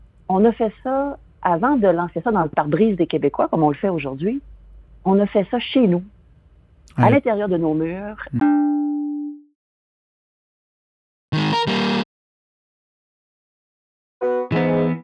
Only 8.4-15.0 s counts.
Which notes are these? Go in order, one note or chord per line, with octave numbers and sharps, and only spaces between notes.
D4
D#3 G#3
A#4
G3 A#3
B3 F#4 B4
G#2 E3 B3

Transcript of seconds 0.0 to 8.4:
on a fait ça avant de lancer ça dans le pare-brise des Québécois, comme on le fait aujourd'hui. On a fait ça chez nous, à l'intérieur de nos murs, Mm.